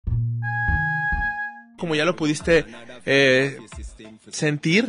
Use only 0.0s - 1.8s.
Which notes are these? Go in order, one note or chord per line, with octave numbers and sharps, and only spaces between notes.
A#2
G#5
C3 D#3
A#3